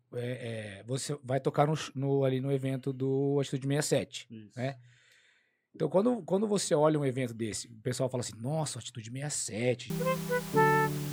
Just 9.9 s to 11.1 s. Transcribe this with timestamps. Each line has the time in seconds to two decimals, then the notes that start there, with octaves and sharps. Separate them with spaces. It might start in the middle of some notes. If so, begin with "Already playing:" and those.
Already playing: E3 G3
10.00 B4
10.04 C5
10.29 B4
10.53 D3 F#3 A4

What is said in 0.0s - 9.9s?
é, é, você vai tocar no, no- ali no evento do Atitude 67. Isso. É. Então, quando, quando você olha um evento desse, o pessoal fala assim, nossa, Atitude 67,